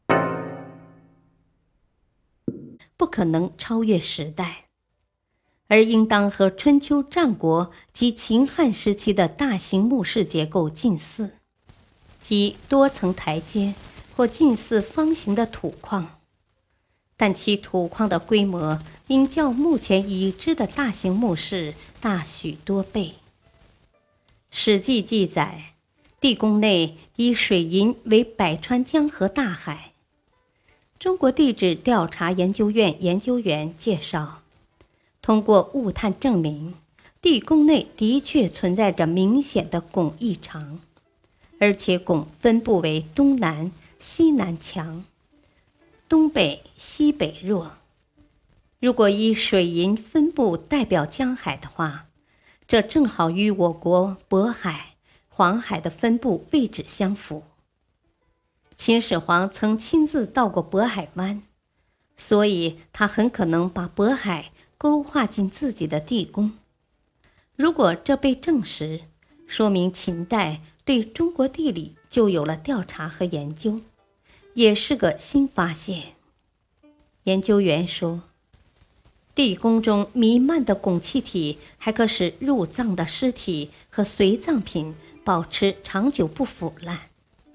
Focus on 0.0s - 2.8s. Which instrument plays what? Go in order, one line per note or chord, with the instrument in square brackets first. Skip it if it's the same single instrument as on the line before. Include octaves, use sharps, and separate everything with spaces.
[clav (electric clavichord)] A1 C3 D#4 F4 A4 F#5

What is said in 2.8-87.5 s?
不可能超越时代。而应当和春秋战国及秦汉时期的大型墓室结构近似，即多层台阶或近似方形的土矿。但其土矿的规模应较目前已知的大型墓室大许多倍。《史记》记载，地宫内以水银为百川江河大海。中国地质调查研究院研究员介绍，通过物探证明，地宫内的确存在着明显的汞异常，而且汞分布为东南、西南强。东北、西北弱。如果以水银分布代表江海的话，这正好与我国渤海、黄海的分布位置相符。秦始皇曾亲自到过渤海湾，所以他很可能把渤海勾画进自己的地宫。如果这被证实，说明秦代对中国地理就有了调查和研究。也是个新发现。研究员说，地宫中弥漫的汞气体还可使入葬的尸体和随葬品保持长久不腐烂，